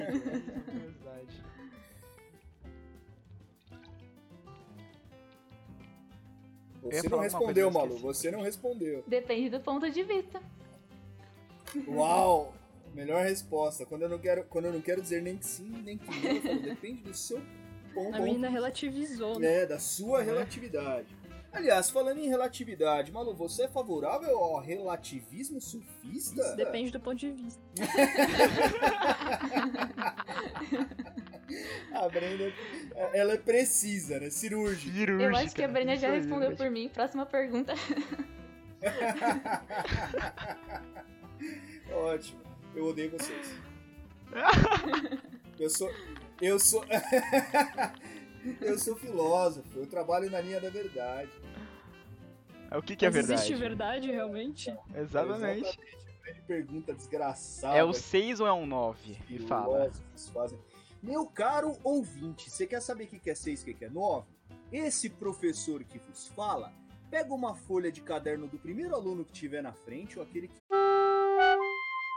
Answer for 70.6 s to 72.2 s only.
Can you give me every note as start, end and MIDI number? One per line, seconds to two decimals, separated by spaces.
70.72 71.74 67
70.72 71.22 88
71.36 71.53 78
71.59 72.13 84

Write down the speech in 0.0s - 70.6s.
né? Verdade. Eu ia Você não respondeu, Malu. Você não respondeu. Depende do ponto de vista. Uau! Melhor resposta. Quando eu não quero, quando eu não quero dizer nem que sim, nem que não, eu falo, depende do seu ponto. A menina relativizou, né? É, da sua relatividade. Aliás, falando em relatividade, Malu, você é favorável ao relativismo surfista? Depende do ponto de vista. A Brenda, ela é precisa, né? Cirúrgica. Cirúrgica. Eu acho que a Brenda já Isso respondeu por mim. Próxima pergunta. Ótimo. Eu odeio vocês. Eu sou. Eu sou. Eu sou filósofo. Eu trabalho na linha da verdade. É o que, que é verdade? existe verdade, realmente? Exatamente. Exatamente. Grande pergunta desgraçada. É o 6 ou é um 9? Me fala. fazem. Meu caro ouvinte, você quer saber o que é 6 e o que que é 9? Esse professor que vos fala, pega uma folha de caderno do primeiro aluno que tiver na frente, ou aquele que